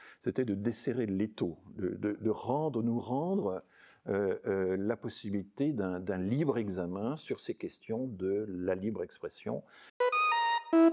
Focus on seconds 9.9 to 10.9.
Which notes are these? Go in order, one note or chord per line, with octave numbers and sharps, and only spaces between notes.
B4
D#6
A#5
E4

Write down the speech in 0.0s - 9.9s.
c'était de desserrer l'étau, de, de, rendre, nous rendre euh, euh, la possibilité d'un libre examen sur ces questions de la libre expression